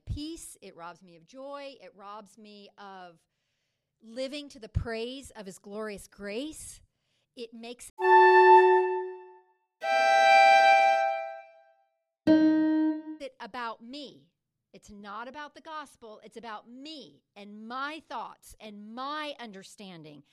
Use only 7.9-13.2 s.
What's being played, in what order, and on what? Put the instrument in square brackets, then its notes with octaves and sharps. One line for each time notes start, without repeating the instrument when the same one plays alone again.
[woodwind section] F#4 A5
[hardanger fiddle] E5 G5
[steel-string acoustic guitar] D#4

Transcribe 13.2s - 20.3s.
it about me. It's not about the gospel. It's about me and my thoughts and my understanding